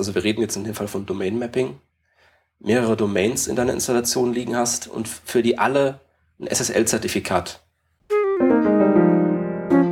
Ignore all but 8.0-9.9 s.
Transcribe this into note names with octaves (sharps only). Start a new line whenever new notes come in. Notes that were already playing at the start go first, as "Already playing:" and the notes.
G#4
G4
C4 F4
A#3 D#4
G#3
G3
F3
F3 C#4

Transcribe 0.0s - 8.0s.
also wir reden jetzt in dem Fall von Domain Mapping, mehrere Domains in deiner Installation liegen hast und für die alle ein SSL-Zertifikat